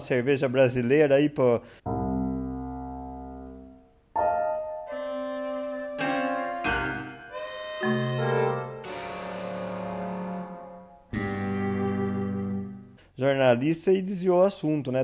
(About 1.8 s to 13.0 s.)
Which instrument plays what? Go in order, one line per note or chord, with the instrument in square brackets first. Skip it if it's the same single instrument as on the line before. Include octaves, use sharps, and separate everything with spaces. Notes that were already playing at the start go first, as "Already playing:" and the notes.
[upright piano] C2
D#5 F5 A5
[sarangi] C4 [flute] D5
[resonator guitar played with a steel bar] C4 C#4 [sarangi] F4
[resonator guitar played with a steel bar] G#2 C3 [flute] A#4 [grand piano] F#6 G6 D#7
[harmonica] C5 D#5
[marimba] C3 A3 F#4
[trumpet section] G3 A#3 A4
[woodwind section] C#3 F3 [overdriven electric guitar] F#3 D4
[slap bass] G2 [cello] B2 G4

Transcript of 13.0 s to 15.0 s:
jornalista e desviou o assunto, né?